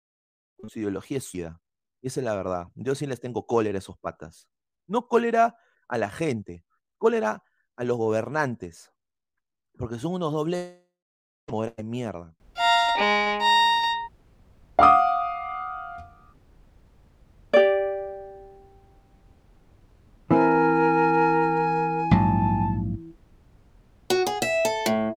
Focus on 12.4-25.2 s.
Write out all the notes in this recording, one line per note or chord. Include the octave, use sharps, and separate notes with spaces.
F5 A#5
G#3
A#5
F5 F#5 D6 D#6
G4 D5
E3 C4 E4 A#4 G#5
A#1 G#2 F#3 A5
F#4
G#4
E5
A4
A2